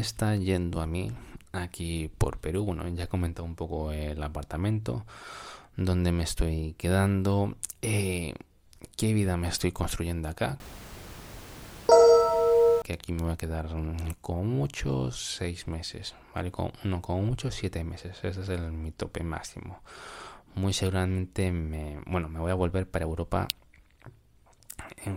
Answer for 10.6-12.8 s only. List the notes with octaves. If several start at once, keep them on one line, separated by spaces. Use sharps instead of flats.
A#4 E5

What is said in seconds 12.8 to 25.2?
que aquí me voy a quedar con muchos seis meses, ¿vale? Con, no, con muchos siete meses, ese es el, mi tope máximo. Muy seguramente me, bueno, me voy a volver para Europa en